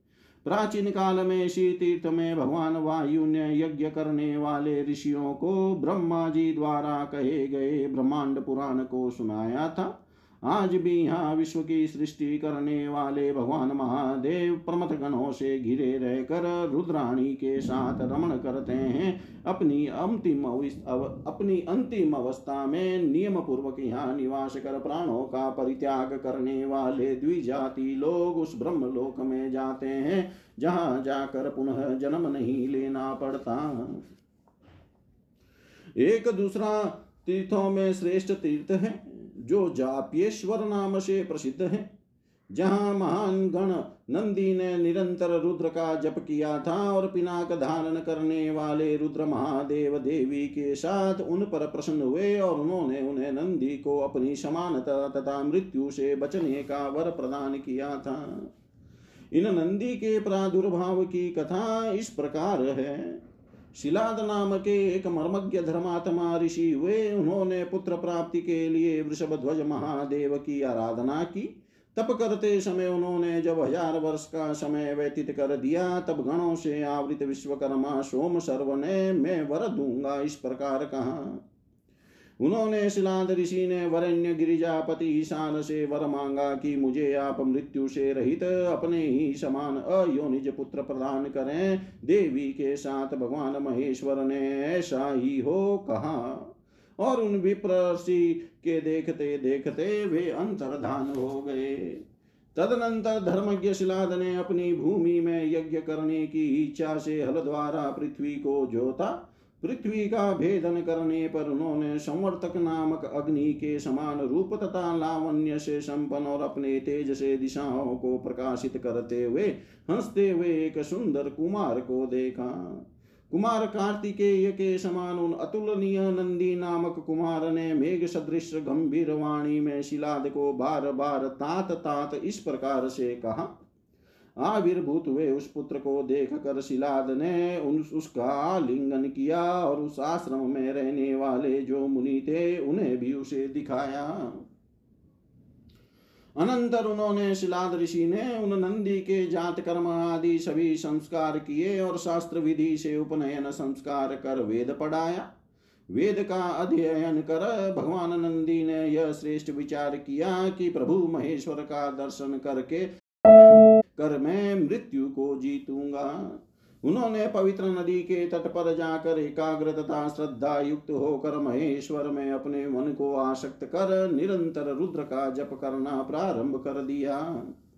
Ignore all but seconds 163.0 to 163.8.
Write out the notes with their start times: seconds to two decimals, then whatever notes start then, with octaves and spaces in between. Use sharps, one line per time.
163.25 A3 E5
163.50 A3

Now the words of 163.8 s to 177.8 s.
कर मैं मृत्यु को जीतूँगा। उन्होंने पवित्र नदी के तट पर जाकर एकाग्र तथा श्रद्धा युक्त होकर महेश्वर में अपने मन को आसक्त कर निरंतर रुद्र का जप करना प्रारंभ कर दिया।